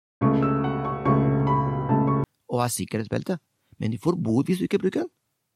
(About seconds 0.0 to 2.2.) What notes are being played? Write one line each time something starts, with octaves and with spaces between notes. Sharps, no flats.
C#2 C#3 A3 C#6
E6
F#5
C#6
C#2 C#3 A3 C#6
B5
C#2 C#3 A3 A5
C#6